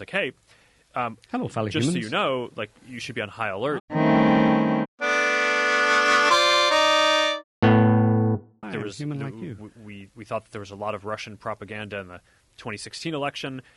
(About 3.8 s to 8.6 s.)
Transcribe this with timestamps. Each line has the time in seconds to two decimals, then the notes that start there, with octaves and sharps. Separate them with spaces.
3.93 D#3 G3 A3 C4 C#4 E4
5.02 A3 B3 D4
6.31 F4 C5 D5
6.71 D#4 D5
7.62 A2 B3